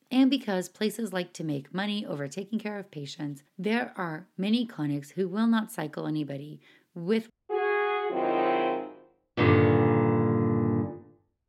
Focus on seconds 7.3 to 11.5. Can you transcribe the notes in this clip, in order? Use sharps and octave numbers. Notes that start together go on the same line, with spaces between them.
F#4 G#4
G#2 D#3 F#3 C4 E4 F4
G2 A#2 D3 D#3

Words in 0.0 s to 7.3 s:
and because places like to make money over taking care of patients, there are many clinics who will not cycle anybody with